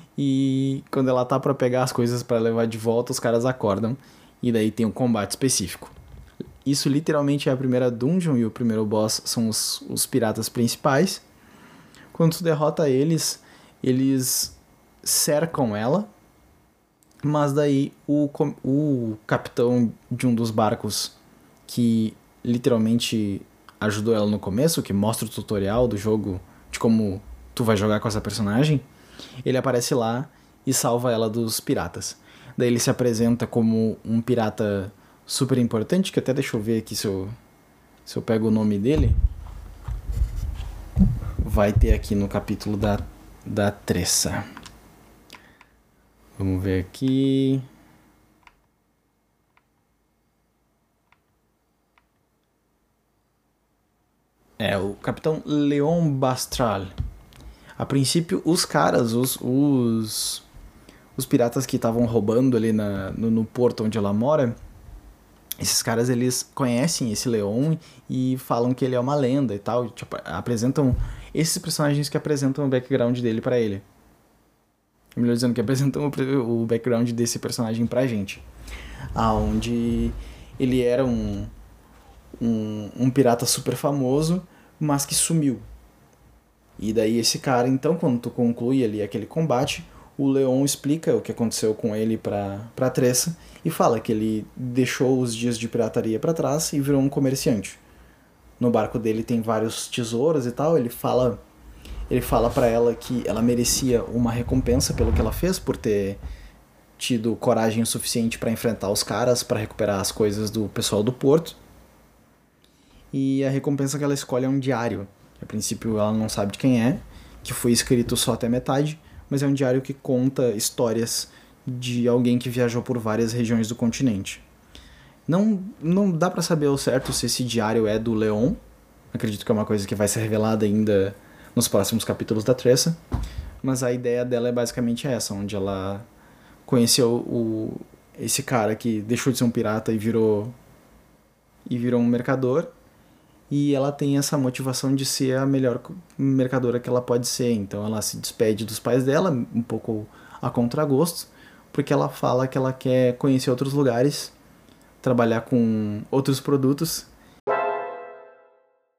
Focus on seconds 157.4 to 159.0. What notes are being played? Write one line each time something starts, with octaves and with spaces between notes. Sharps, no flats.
G#4 B4 C5 E5 F5 A5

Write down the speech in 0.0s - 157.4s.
e quando ela tá para pegar as coisas para levar de volta, os caras acordam e daí tem um combate específico. Isso literalmente é a primeira dungeon e o primeiro boss são os, os piratas principais. Quando tu derrota eles, eles cercam ela, mas daí o, o capitão de um dos barcos que literalmente ajudou ela no começo, que mostra o tutorial do jogo de como tu vai jogar com essa personagem, ele aparece lá e salva ela dos piratas. Daí ele se apresenta como um pirata super importante, que até deixa eu ver aqui se eu, se eu pego o nome dele. Vai ter aqui no capítulo da da Tressa. Vamos ver aqui. É, o capitão Leon Bastral. A princípio, os caras, os, os, os piratas que estavam roubando ali na, no, no porto onde ela mora, esses caras eles conhecem esse Leon e falam que ele é uma lenda e tal, tipo, apresentam esses personagens que apresentam o background dele para ele. Melhor dizendo, que apresentam o, o background desse personagem pra gente. Aonde ele era um, um, um pirata super famoso, mas que sumiu. E daí esse cara, então, quando tu conclui ali aquele combate, o Leon explica o que aconteceu com ele pra, Tressa e fala que ele deixou os dias de pirataria para trás e virou um comerciante no barco dele tem vários tesouros e tal. Ele fala ele fala para ela que ela merecia uma recompensa pelo que ela fez por ter tido coragem o suficiente para enfrentar os caras, para recuperar as coisas do pessoal do porto. E a recompensa que ela escolhe é um diário. A princípio ela não sabe de quem é, que foi escrito só até metade, mas é um diário que conta histórias de alguém que viajou por várias regiões do continente. Não, não dá para saber ao certo se esse diário é do Leon. Acredito que é uma coisa que vai ser revelada ainda nos próximos capítulos da Tressa. Mas a ideia dela é basicamente essa, onde ela conheceu o, esse cara que deixou de ser um pirata e virou e virou um mercador. E ela tem essa motivação de ser a melhor mercadora que ela pode ser. Então ela se despede dos pais dela, um pouco a contragosto, porque ela fala que ela quer conhecer outros lugares trabalhar com outros produtos